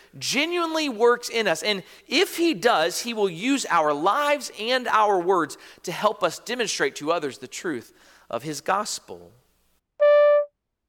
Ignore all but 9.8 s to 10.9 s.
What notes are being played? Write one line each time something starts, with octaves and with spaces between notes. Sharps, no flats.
D5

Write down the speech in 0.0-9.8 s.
genuinely works in us. And if He does, He will use our lives and our words to help us demonstrate to others the truth of His gospel.